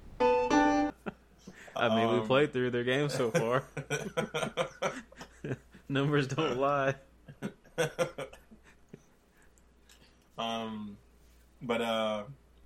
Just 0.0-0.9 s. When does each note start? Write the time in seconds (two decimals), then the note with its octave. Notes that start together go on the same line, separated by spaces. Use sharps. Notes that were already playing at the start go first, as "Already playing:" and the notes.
0.20 B3 A5
0.50 D4 G5 A5